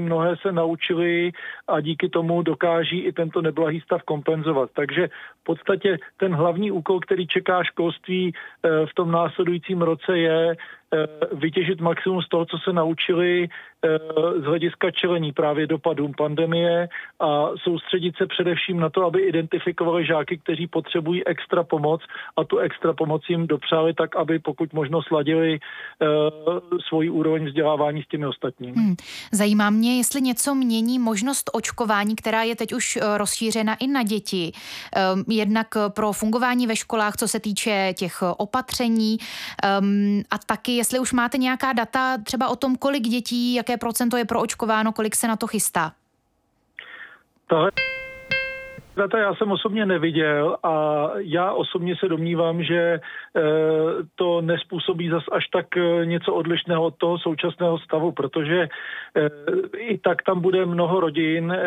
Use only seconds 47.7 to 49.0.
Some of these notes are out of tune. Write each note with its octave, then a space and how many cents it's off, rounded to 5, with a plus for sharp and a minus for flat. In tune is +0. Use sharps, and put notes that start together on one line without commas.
C5 +5
C5 +15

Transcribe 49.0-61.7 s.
data já jsem osobně neviděl a já osobně se domnívám, že eh, to nespůsobí zas až tak eh, něco odlišného od toho současného stavu, protože eh, i tak tam bude mnoho rodin,